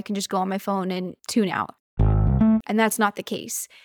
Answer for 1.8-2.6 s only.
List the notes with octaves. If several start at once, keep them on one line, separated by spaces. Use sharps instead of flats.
G#1
C2
A3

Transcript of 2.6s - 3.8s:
And that's not the case